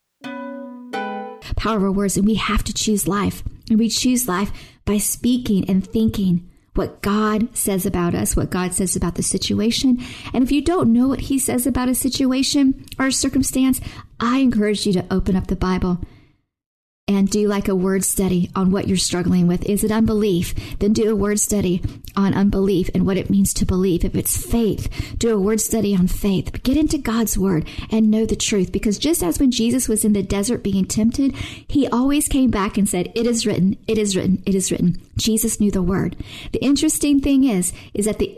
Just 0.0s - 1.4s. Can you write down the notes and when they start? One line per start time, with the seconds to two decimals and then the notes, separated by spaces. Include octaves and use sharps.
0.24 B3 C#4
0.93 G#3 A4 B4 G5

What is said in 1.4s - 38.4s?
power of our words. And we have to choose life. And we choose life by speaking and thinking what God says about us, what God says about the situation. And if you don't know what he says about a situation or a circumstance, I encourage you to open up the Bible and do like a word study on what you're struggling with. Is it unbelief? Then do a word study on unbelief and what it means to believe. If it's faith, do a word study on faith. Get into God's word and know the truth because just as when Jesus was in the desert being tempted, he always came back and said, it is written, it is written, it is written. Jesus knew the word. The interesting thing is, is that the